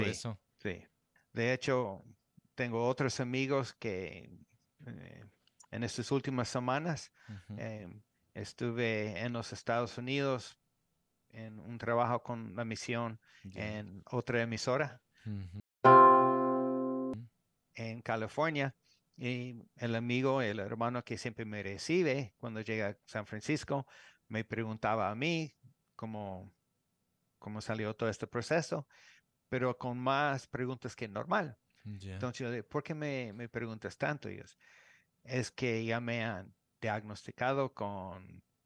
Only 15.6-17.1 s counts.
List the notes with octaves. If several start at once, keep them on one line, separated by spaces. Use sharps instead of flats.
C3 C4 F4